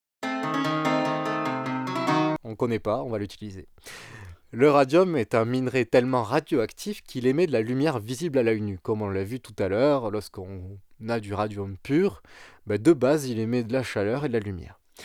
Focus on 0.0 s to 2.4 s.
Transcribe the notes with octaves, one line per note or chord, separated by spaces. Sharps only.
A3 C4
D#3
C#4
D#3
A3 C4 D#4
D#3
A3
C3
C3
F#3
E4
D#3 D#4 F#4